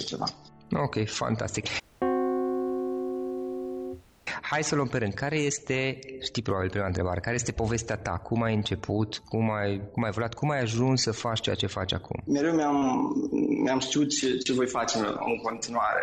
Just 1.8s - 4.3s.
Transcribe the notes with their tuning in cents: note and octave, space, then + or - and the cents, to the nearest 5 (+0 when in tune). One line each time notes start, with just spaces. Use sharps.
C4 +0 F#4 -10 C5 +0